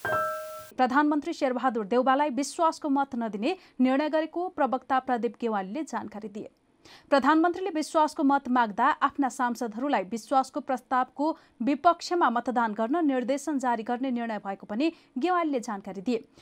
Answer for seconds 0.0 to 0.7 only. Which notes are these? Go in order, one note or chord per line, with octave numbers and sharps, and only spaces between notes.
D#5 E6 G6